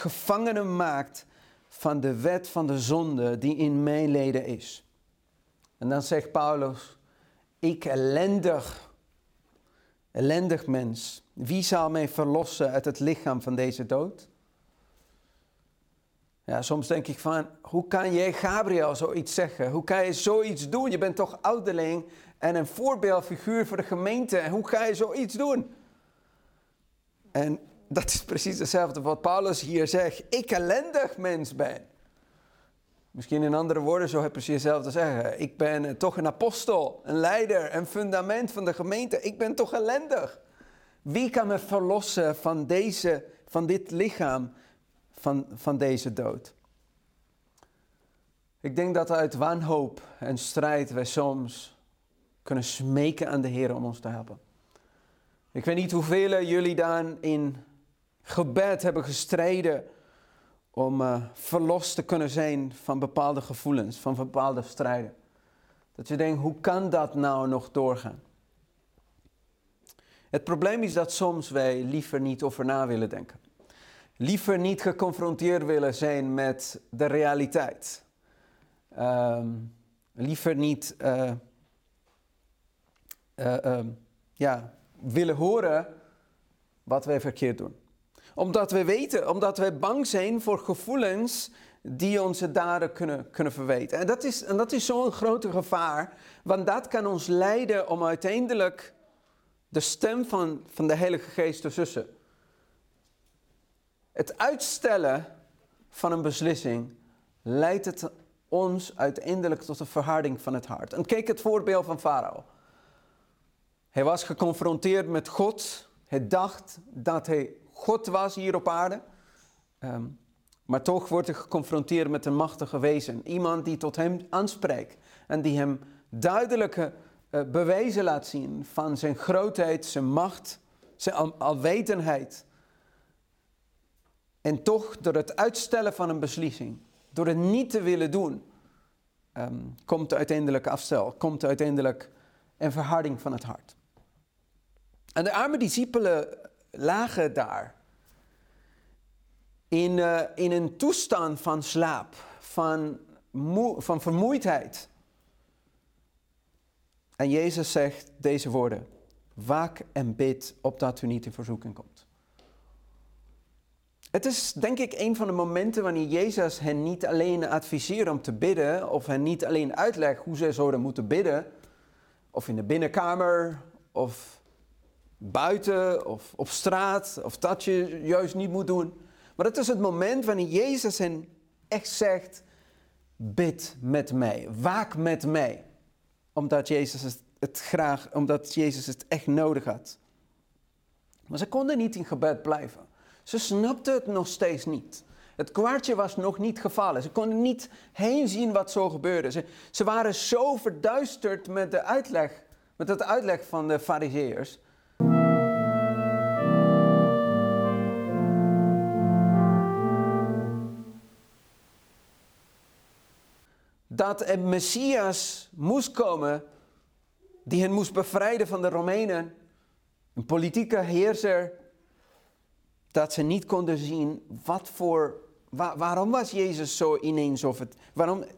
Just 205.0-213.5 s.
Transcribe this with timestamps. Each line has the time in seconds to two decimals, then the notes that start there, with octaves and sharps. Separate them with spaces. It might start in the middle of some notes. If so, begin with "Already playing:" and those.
Already playing: C3 E3 A#3
205.09 E5
205.51 A#2 A3
205.93 E5
206.35 C3 E3 G3 A#3 D5
207.20 A2 G3 A#3
207.63 C5
208.05 A#2 F3 A3 F4
208.89 A2 F3 A3
209.31 G4
209.74 A#2 A3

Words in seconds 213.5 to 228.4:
dat een Messias moest komen die hen moest bevrijden van de Romeinen. Een politieke heerser. Dat ze niet konden zien wat voor, waarom was Jezus zo ineens zo, waarom,